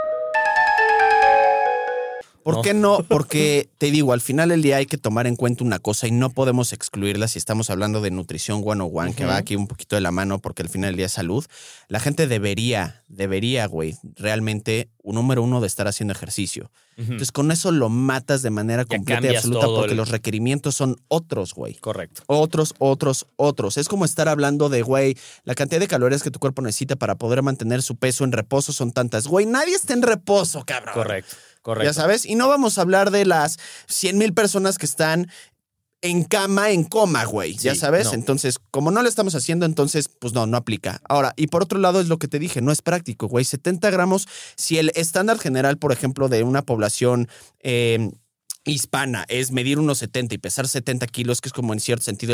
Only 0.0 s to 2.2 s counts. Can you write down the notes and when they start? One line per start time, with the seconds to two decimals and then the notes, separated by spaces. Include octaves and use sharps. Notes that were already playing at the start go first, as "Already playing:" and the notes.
Already playing: D#5 D#6
0.12 B4
0.34 D#5 A5 A6
0.45 G#5 G#6
0.56 F#5 A5 A6
0.67 G#5 G#6
0.78 A4 A5 A6
0.89 G#5 G#6
0.99 A4 G5 G6
1.11 G#5 G#6
1.22 C#5 G#5 G#6
1.44 F#5
1.66 B4
1.88 B4